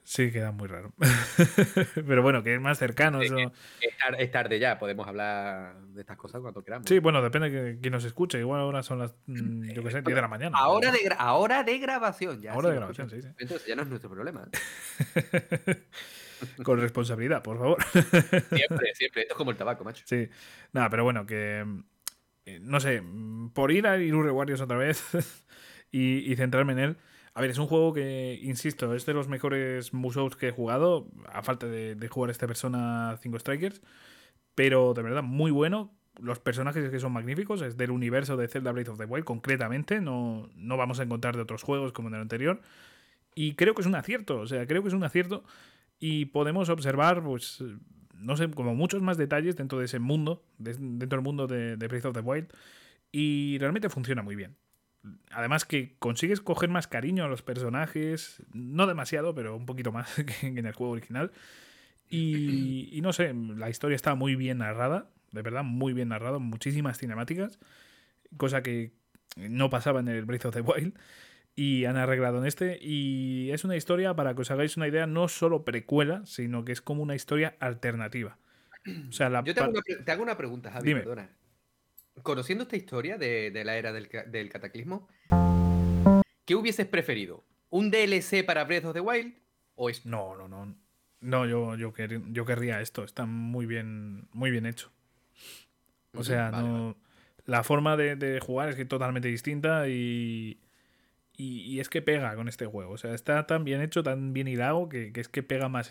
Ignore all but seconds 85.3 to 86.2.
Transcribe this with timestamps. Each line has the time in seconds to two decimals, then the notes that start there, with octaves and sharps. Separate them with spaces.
85.32 F2 F3
86.06 G3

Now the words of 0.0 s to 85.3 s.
Sí, queda muy raro. pero bueno, que es más cercano. Sí, Eso... Es tar- es tarde ya, podemos hablar de estas cosas cuando queramos. Sí, bueno, depende de quién nos escuche. Igual ahora son las, mm, yo qué sé, 10 de la mañana. Ahora de, gra- ahora de grabación, ya. Ahora de grabación, sí, sí. Entonces ya no es nuestro problema. ¿eh? Con responsabilidad, por favor. Siempre, siempre. Esto es como el tabaco, macho. sí. Nada, pero bueno, que. Eh, No sé, por ir a Irure Warriors otra vez y, centrarme en él. A ver, es un juego que, insisto, es de los mejores Musous que he jugado, a falta de, jugar esta persona 5 Strikers. Pero de verdad, muy bueno. Los personajes que son magníficos, es del universo de Zelda Breath of the Wild, concretamente. No, no vamos a encontrar de otros juegos como en el anterior. Y creo que es un acierto, o sea, creo que es un acierto. Y podemos observar, pues, no sé, como muchos más detalles dentro de ese mundo, de- dentro del mundo de, Breath of the Wild. Y realmente funciona muy bien. Además que consigues coger más cariño a los personajes, no demasiado, pero un poquito más que en el juego original. Y, y no sé, la historia está muy bien narrada, de verdad, muy bien narrada, muchísimas cinemáticas, cosa que no pasaba en el Breath of the Wild. Y han arreglado en este. Y es una historia, para que os hagáis una idea, no solo precuela, sino que es como una historia alternativa. O sea, la Yo te hago, una, pre- te hago una pregunta, Javi, Dime. perdona. Conociendo esta historia de, de la era del, del cataclismo,